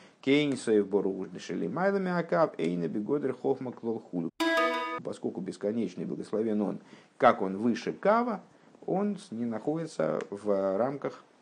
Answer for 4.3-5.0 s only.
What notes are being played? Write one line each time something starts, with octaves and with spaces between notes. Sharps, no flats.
E4
B3
B3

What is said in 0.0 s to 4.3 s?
כי אין סוף ברוך הוא דשלמעלה מהקו, אינו בגדר חכמה כלל וכו'.